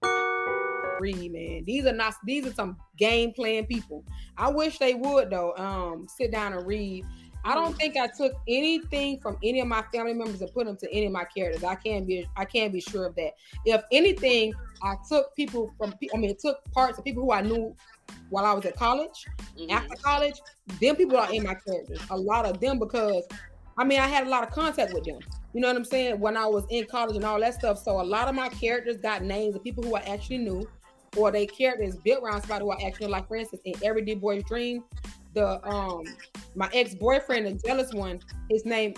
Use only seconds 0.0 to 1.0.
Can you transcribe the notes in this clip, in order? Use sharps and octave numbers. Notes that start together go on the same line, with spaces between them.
F#4 A#4 D6 F#6 C#7
G4 B4
C#5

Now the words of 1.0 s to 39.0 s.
read, man. These are not these are some game playing people. I wish they would though. Um, sit down and read I don't think I took anything from any of my family members and put them to any of my characters. I can't be I can't be sure of that. If anything, I took people from I mean it took parts of people who I knew while I was at college. Mm-hmm. After college, them people are in my characters. A lot of them because I mean I had a lot of contact with them. You know what I'm saying? When I was in college and all that stuff. So a lot of my characters got names of people who I actually knew, or they characters built around somebody who I actually like. For instance, in D Boy's Dream, the um my ex-boyfriend, the jealous one, his name